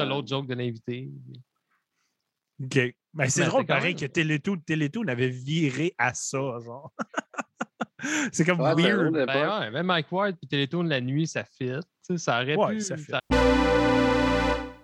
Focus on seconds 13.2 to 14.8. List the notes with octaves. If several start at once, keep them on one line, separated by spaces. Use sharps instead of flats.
A#1 C4 D4 B4